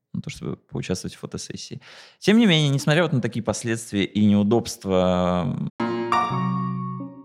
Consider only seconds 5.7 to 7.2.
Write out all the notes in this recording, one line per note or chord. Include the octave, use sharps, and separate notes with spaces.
A#2
F5 A#5 D6
C3 F#3 C#6
C#4